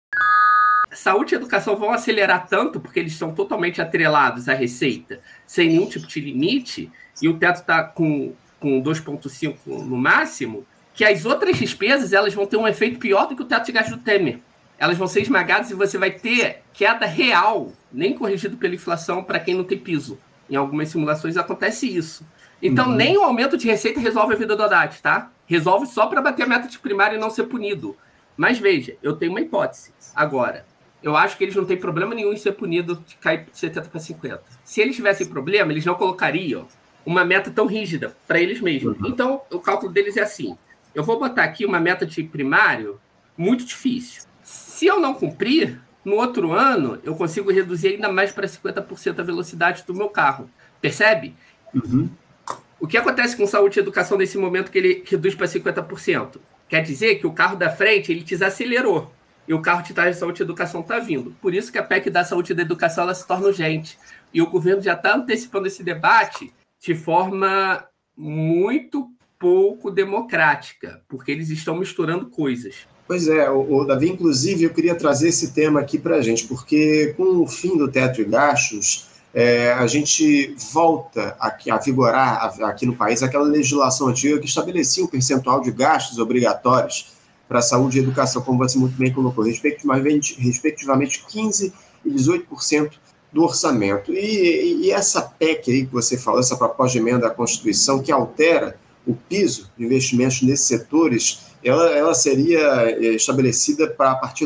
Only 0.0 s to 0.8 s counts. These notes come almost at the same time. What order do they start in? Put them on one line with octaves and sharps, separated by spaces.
G#6 F#6 D#6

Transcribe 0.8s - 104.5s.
Saúde e educação vão acelerar tanto, porque eles estão totalmente atrelados à receita, sem nenhum tipo de limite, e o teto está com, com 2,5 no máximo, que as outras despesas elas vão ter um efeito pior do que o teto de gasto do Temer. Elas vão ser esmagadas e você vai ter queda real, nem corrigido pela inflação, para quem não tem piso. Em algumas simulações acontece isso. Então, uhum. nem o aumento de receita resolve a vida do Haddad, tá? Resolve só para bater a meta de primária e não ser punido. Mas veja, eu tenho uma hipótese. Agora, eu acho que eles não têm problema nenhum em ser punido de cair de 70 para 50. Se eles tivessem problema, eles não colocariam uma meta tão rígida para eles mesmos. Uhum. Então, o cálculo deles é assim: eu vou botar aqui uma meta de primário muito difícil. Se eu não cumprir, no outro ano, eu consigo reduzir ainda mais para 50% a velocidade do meu carro. Percebe? Uhum. O que acontece com saúde e educação nesse momento que ele reduz para 50%? Quer dizer que o carro da frente ele desacelerou. E o carro de trás de saúde e educação está vindo. Por isso que a PEC da saúde e da educação ela se torna urgente. E o governo já está antecipando esse debate de forma muito pouco democrática, porque eles estão misturando coisas. Pois é, o, o, Davi, inclusive, eu queria trazer esse tema aqui para a gente, porque com o fim do teto de gastos, é, a gente volta aqui, a vigorar aqui no país aquela legislação antiga que estabelecia um percentual de gastos obrigatórios para a saúde e educação, como você muito bem colocou, respectivamente, respectivamente 15% e 18% do orçamento. E, e, essa PEC aí que você falou, essa proposta de emenda à Constituição, que altera o piso de investimentos nesses setores, ela, ela seria eh, estabelecida para a partir